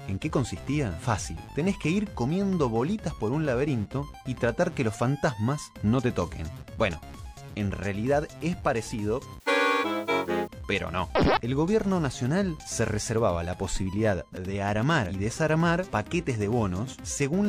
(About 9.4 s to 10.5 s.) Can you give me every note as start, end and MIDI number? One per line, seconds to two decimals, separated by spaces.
9.46 9.83 61
9.46 9.83 62
9.46 9.83 67
9.46 9.83 70
9.46 9.83 71
9.46 9.83 73
9.84 10.00 44
9.84 10.00 64
10.08 10.20 42
10.08 10.20 49
10.08 10.20 64
10.08 10.20 70
10.28 10.41 41
10.28 10.41 56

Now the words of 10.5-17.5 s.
pero no. El gobierno nacional se reservaba la posibilidad de armar y desarmar paquetes de bonos según